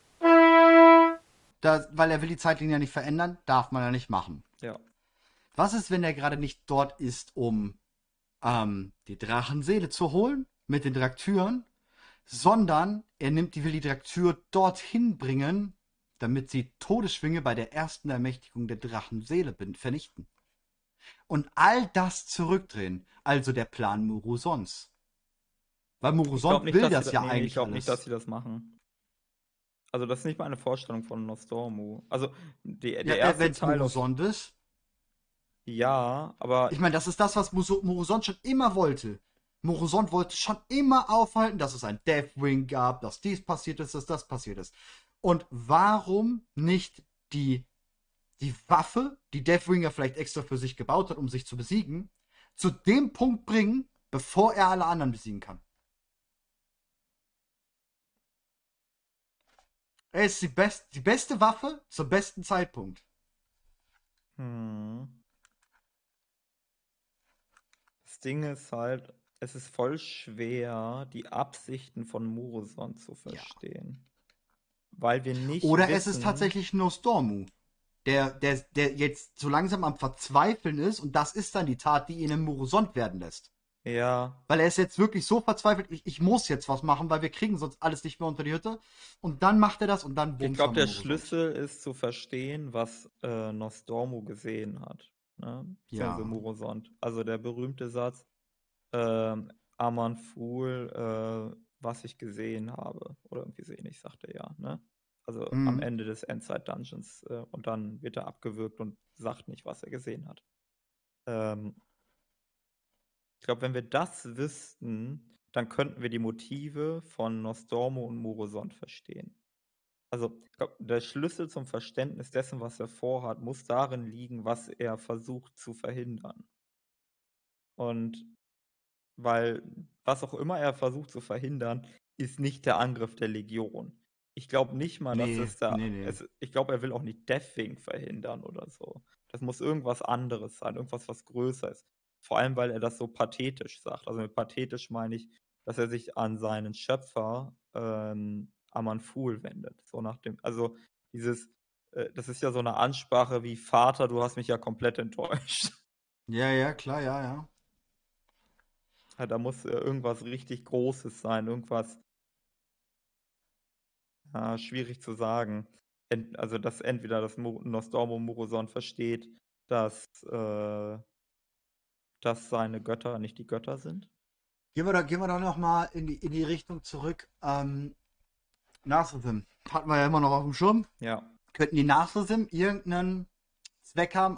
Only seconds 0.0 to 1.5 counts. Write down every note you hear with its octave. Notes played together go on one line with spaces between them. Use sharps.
E4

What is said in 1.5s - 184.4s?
Da, weil er will die Zeitlinie ja nicht verändern, darf man ja nicht machen. Ja. Was ist, wenn er gerade nicht dort ist, um ähm, die Drachenseele zu holen mit den Draktüren, sondern er nimmt die will die Draktür dorthin bringen, damit sie Todesschwinge bei der ersten Ermächtigung der Drachenseele vernichten. Und all das zurückdrehen, also der Plan Murusons. Weil nicht, will das sie, ja nee, eigentlich ich glaube nicht, dass sie das machen. Also das ist nicht meine Vorstellung von Nostormu. Also die, der ja, erste wenn Teil Murusond ist. ja, aber Ich meine, das ist das, was Murusond schon immer wollte. Murusond wollte schon immer aufhalten, dass es ein Deathwing gab, dass dies passiert ist, dass das passiert ist. Und warum nicht die, die Waffe, die Deathwinger vielleicht extra für sich gebaut hat, um sich zu besiegen, zu dem Punkt bringen, bevor er alle anderen besiegen kann? Er ist die, best, die beste Waffe zum besten Zeitpunkt. Hm. Das Ding ist halt, es ist voll schwer, die Absichten von Murosond zu verstehen. Weil wir nicht Oder wissen, es ist tatsächlich Nostormu, der, der, der jetzt so langsam am Verzweifeln ist und das ist dann die Tat, die ihn im Murusond werden lässt. Ja, Weil er ist jetzt wirklich so verzweifelt, ich, ich muss jetzt was machen, weil wir kriegen sonst alles nicht mehr unter die Hütte. Und dann macht er das und dann ich bumst glaube, er der. Schlüssel ist zu verstehen, was äh, Nostormo gesehen hat. Ne? Ja. Murosond. Also der berühmte Satz, ähm, Aman Fool, äh, was ich gesehen habe. Oder irgendwie so ähnlich, sagt er ja. Ne? Also am Mhm. Ende des Endzeit-Dungeons. Äh, und dann wird er abgewürgt und sagt nicht, was er gesehen hat. Ähm, ich glaube, wenn wir das wüssten, dann könnten wir die Motive von Nostormo und Murosond verstehen. Also, ich glaube, der Schlüssel zum Verständnis dessen, was er vorhat, muss darin liegen, was er versucht zu verhindern. Und weil was auch immer er versucht zu verhindern, ist nicht der Angriff der Legion. Ich glaube nicht mal, Nee, dass es da. nee, nee. Es, ich glaube, er will auch nicht Deathwing verhindern oder so. Das muss irgendwas anderes sein, irgendwas, was größer ist. Vor allem, weil er das so pathetisch sagt. Also mit pathetisch meine ich, dass er sich an seinen Schöpfer ähm, Aman Fool wendet. So nach dem, also dieses, äh, das ist ja so eine Ansprache wie Vater, du hast mich ja komplett enttäuscht. Ja, ja, klar, ja, ja. Ja, da muss äh, irgendwas richtig Großes sein, irgendwas. Ja, schwierig zu sagen. Ent, also, dass entweder das Mo Nostormo Moroson versteht, dass, äh, dass seine Götter nicht die Götter sind. Gehen wir da, gehen wir da nochmal in die, in die Richtung zurück. Ähm, Nasrithim hatten wir ja immer noch auf dem Schirm. Ja. Könnten die Nasrithim irgendeinen Zweck haben?